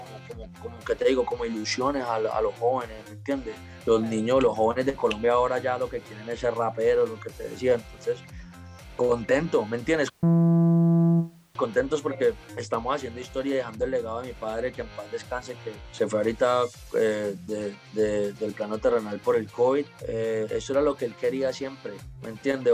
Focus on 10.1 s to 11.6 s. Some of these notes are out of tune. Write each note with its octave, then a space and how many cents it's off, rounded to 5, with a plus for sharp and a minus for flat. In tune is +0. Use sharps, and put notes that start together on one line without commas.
E3 +30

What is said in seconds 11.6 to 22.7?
Contentos porque estamos haciendo historia y dejando el legado de mi padre, que en paz descanse, que se fue ahorita eh, del plano terrenal por el COVID. Eh, eso era lo que él quería siempre, ¿me entiendes?